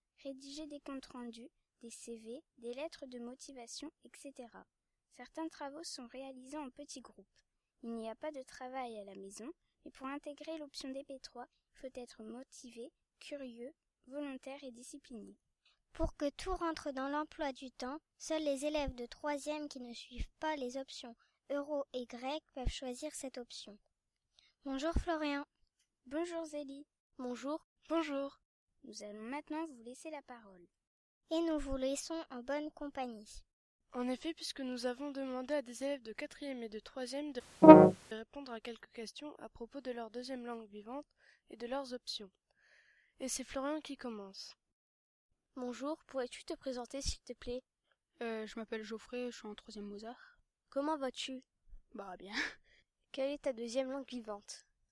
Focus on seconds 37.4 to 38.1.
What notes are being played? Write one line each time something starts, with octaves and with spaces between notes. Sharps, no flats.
G#2 D#3 F#3 D#4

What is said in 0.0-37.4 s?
rédiger des comptes rendus, des CV, des lettres de motivation, etc. Certains travaux sont réalisés en petits groupes. Il n'y a pas de travail à la maison, mais pour intégrer l'option DP3, il faut être motivé, curieux, volontaire et discipliné. Pour que tout rentre dans l'emploi du temps, seuls les élèves de troisième qui ne suivent pas les options euro et grec peuvent choisir cette option. Bonjour Florian. Bonjour Zélie. Bonjour. Bonjour. Nous allons maintenant vous laisser la parole. Et nous vous laissons en bonne compagnie. En effet, puisque nous avons demandé à des élèves de quatrième et de troisième de